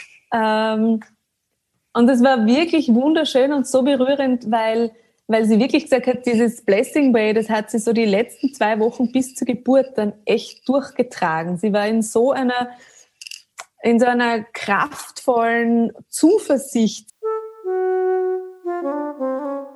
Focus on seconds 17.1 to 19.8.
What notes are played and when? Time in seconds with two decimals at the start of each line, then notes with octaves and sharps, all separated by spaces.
17.23 A4
17.64 F#4
18.64 F4
18.83 C#4
18.92 D4
19.18 C4
19.39 D4
19.45 C#4